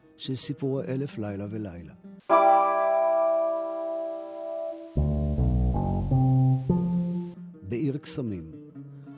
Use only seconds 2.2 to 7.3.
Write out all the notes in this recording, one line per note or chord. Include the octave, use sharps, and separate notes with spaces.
G3 E4 B5 D6
D2
B1
F#1
C3
F3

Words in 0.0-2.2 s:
של סיפורי אלף לילה ולילה,